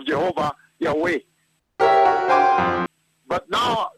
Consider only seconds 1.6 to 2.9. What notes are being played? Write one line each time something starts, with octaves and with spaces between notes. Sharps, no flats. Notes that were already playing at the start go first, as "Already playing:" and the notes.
G4 A#4 C#5 E5
F#4
C5 F5 G5 G#5 C6 D6
F2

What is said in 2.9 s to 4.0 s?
But now